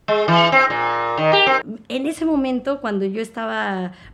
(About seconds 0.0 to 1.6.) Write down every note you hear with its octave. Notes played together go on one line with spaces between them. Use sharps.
G#3
E3
C4
A#2
D#3
G4
C4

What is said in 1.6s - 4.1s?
en ese momento, cuando yo estaba,